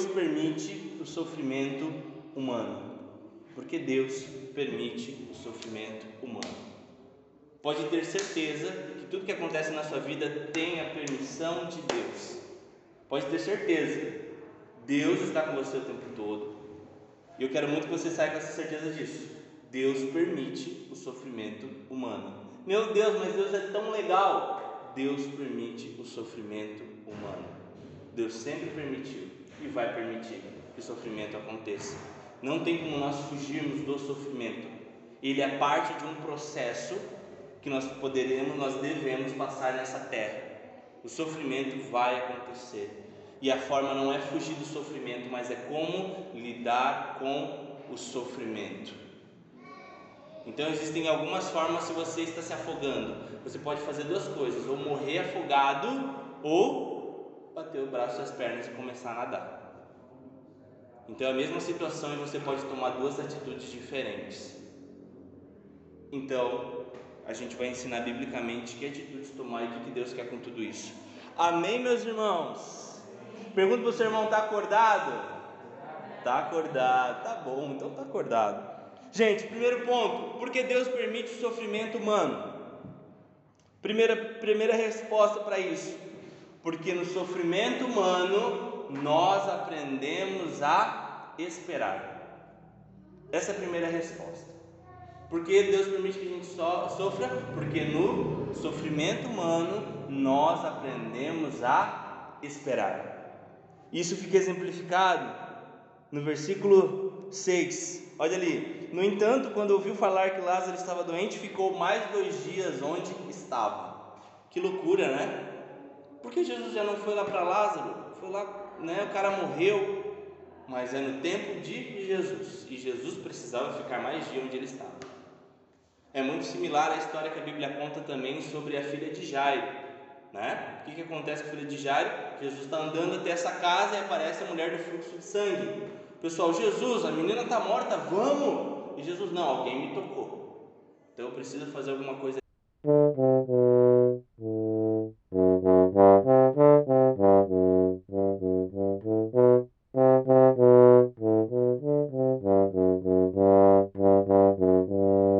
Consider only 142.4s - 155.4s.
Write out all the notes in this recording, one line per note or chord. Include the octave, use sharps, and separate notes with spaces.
D3
C3
B2
A2
F#2
F#2
G2
C3
D3
C3
G2
F#2
G2
F#2
G2
A2
B2
C3
C3
B2
A2
B2
D3
C3
G2
F#2
F#2
G2
G2
G2
F#2
G2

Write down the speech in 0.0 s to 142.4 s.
permite o sofrimento humano? porque Deus permite o sofrimento humano. Pode ter certeza que tudo que acontece na sua vida tem a permissão de Deus. Pode ter certeza. Deus está com você o tempo todo. E eu quero muito que você saia com essa certeza disso. Deus permite o sofrimento humano. Meu Deus, mas Deus é tão legal. Deus permite o sofrimento humano. Deus sempre permitiu e vai permitir que o sofrimento aconteça. Não tem como nós fugirmos do sofrimento. Ele é parte de um processo que nós poderemos, nós devemos passar nessa terra. O sofrimento vai acontecer. E a forma não é fugir do sofrimento, mas é como lidar com o sofrimento. Então existem algumas formas se você está se afogando. Você pode fazer duas coisas: ou morrer afogado, ou bater o braço e as pernas e começar a nadar. Então é a mesma situação e você pode tomar duas atitudes diferentes. Então, a gente vai ensinar biblicamente que atitudes tomar e o que Deus quer com tudo isso. Amém, meus irmãos? Pergunta para o seu irmão: está acordado? Está acordado, tá bom, então está acordado. Gente, primeiro ponto: por que Deus permite o sofrimento humano? Primeira, primeira resposta para isso: porque no sofrimento humano nós aprendemos a esperar. Essa é a primeira resposta. Por que Deus permite que a gente sofra? Porque no sofrimento humano nós aprendemos a esperar. Isso fica exemplificado no versículo 6. Olha ali: no entanto, quando ouviu falar que Lázaro estava doente, ficou mais dois dias onde estava. Que loucura, né? Por que Jesus já não foi lá para Lázaro? Foi lá, né? O cara morreu, mas é no tempo de Jesus e Jesus precisava ficar mais dias onde ele estava. É muito similar à história que a Bíblia conta também sobre a filha de Jairo. Né? O que, que acontece com a filha de Jairo? Jesus está andando até essa casa e aparece a mulher do fluxo de sangue. Pessoal, Jesus, a menina está morta, vamos! E Jesus, não, alguém me tocou. Então eu preciso fazer alguma coisa